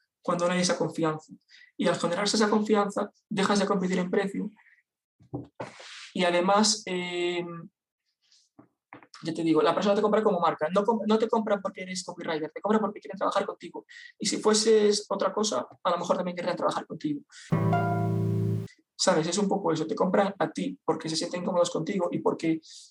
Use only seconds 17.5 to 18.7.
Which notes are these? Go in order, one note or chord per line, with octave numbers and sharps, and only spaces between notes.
A2 E3 G3
F5